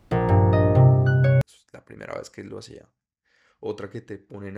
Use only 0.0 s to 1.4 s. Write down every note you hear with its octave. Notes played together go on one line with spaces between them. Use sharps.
A#1
G2
D#5
C3
F#6
C#5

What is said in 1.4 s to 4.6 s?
es la primera vez que lo hacía. Otra que te ponen